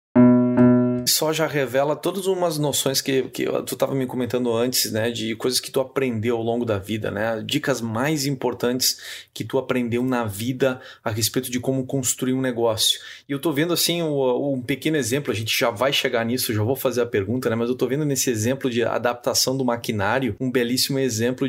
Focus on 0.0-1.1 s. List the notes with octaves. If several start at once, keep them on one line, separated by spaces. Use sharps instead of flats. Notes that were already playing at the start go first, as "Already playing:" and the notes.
B2
B2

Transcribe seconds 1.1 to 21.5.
só, já revela todas umas noções que, que tu estava me comentando antes, né? De coisas que tu aprendeu ao longo da vida, né? Dicas mais importantes que tu aprendeu na vida a respeito de como construir um negócio. E eu tô vendo, assim, um, um pequeno exemplo, a gente já vai chegar nisso, já vou fazer a pergunta pergunta, né? Mas eu estou vendo nesse exemplo de adaptação do maquinário um belíssimo exemplo